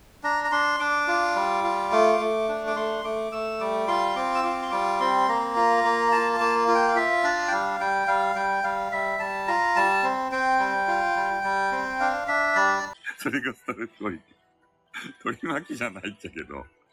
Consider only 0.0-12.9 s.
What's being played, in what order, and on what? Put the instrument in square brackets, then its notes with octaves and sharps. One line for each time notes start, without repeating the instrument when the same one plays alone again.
[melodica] D4 A#5
A#5
D4 C6
D4 D6
F4
G3
F4
A3
A3
D4
D6
A3 C6
A3 D6
A3 E6
G3 D6
F4 C6
C4 D6
E6
F4 D6
C6
G3 D6
C4 C6
A#3 A#5
F4
A#3
F4 A5
A5
A#3
F4
G5
F5
F4 E5
D4 D5
G5
G3 F5
G3 G5
G3 F5
G3 G5
G3 F5
G3 E5
G3 A5
F4 A#5
G3 A5
C4
C4 G5
G3
F4
G3
G3
C4
D4 F5
D4 E5
G3 D5